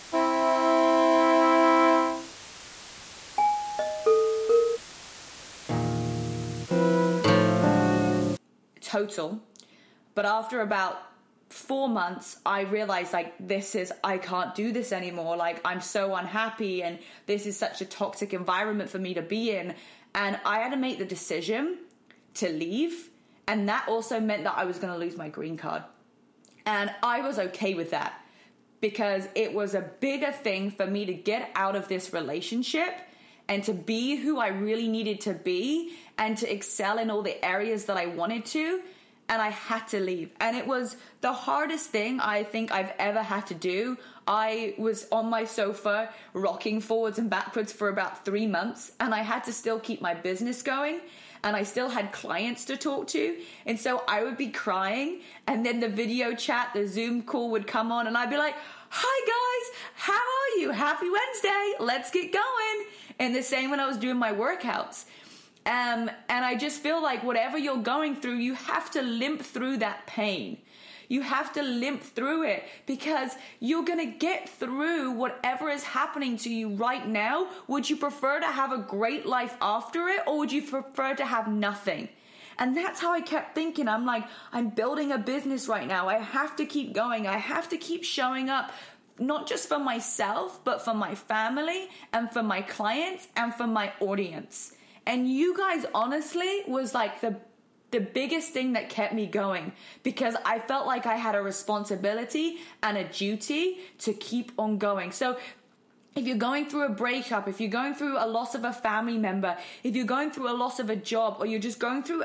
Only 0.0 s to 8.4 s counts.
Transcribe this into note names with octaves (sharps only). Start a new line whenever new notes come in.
C4 E4
G#5
D#5
A4
A#4
E2 A#2 D#3
F3 C4 E4 B4
A2 F3 A3 D#4 A4
C#2 F#3 G#3 D4 F#4